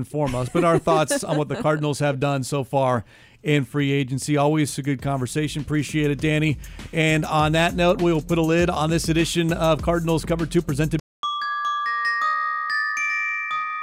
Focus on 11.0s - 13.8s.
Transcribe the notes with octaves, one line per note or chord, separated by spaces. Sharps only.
D6
G#6
D6
A#6
A#6
D#6
A6
D7
A#6
D#6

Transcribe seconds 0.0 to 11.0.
and foremost, but our thoughts on what the Cardinals have done so far in free agency. Always a good conversation. Appreciate it, Dani. And on that note, we will put a lid on this edition of Cardinals Cover 2 presented